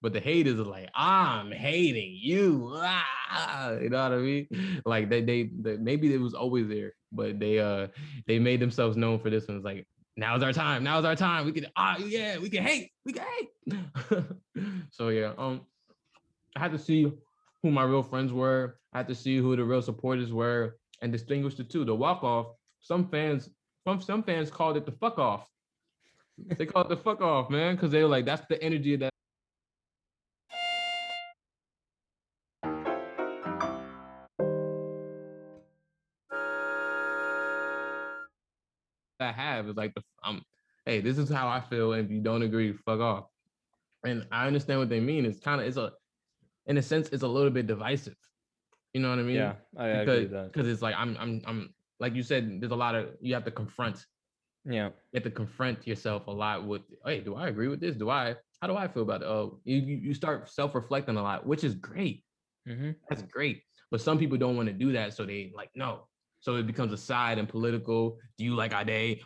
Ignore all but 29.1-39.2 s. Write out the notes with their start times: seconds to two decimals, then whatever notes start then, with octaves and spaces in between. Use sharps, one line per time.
30.53 F5
32.63 D#2 D#3
32.85 C4 E4 F4 G4 A4 C#5
33.17 C4 D#4 E4 F#4 A#4
33.42 F2 G3 D#4 E6
33.60 C2 E4 C#6 D6
34.39 D#3 G3 C5
36.31 C#2 D#4 C#5 G#5 D#6 F6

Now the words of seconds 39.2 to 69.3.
I have. It's like the I'm, hey, this is how I feel, and if you don't agree, fuck off. And I understand what they mean. It's kind of it's a, in a sense, it's a little bit divisive. You know what I mean? Yeah, I, agree because with that. because it's like I'm I'm I'm like you said, there's a lot of you have to confront Yeah, you have to confront yourself a lot with hey do i agree with this? Do i how do i feel about it? Oh you, you start self-reflecting a lot which is great. Hmm that's great. But some people don't want to do that so they like no. So it becomes a side and political do you like Adé?